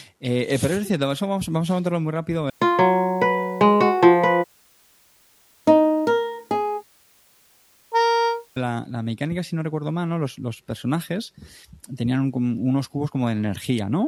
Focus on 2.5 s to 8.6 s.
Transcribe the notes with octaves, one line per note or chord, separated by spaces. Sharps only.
F4
F#3
B4
G#3
F#4
F3
B4
D#4
A#4
G#4
A#4